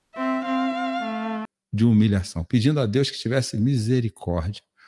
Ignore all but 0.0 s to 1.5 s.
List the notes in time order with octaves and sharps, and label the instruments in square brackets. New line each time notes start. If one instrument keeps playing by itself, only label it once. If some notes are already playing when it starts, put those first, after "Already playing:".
[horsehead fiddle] C4 [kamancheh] E5
[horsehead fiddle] C4 [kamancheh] F5
[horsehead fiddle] C4
A3